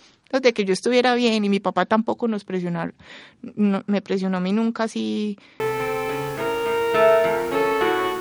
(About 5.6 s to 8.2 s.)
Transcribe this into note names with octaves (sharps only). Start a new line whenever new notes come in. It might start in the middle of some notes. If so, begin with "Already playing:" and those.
Already playing: C3 A4
C4
C#3
A2 A#4
A2
A3
F2
C#4 A4
A2 F#4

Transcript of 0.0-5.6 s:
desde que yo estuviera bien y mi papá tampoco nos presionó, no, me presionó a mí nunca así,